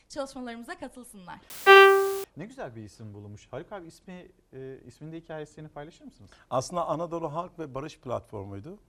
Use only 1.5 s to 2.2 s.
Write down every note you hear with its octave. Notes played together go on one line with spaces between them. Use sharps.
G4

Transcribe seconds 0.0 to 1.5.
Çalışmalarımıza katılsınlar.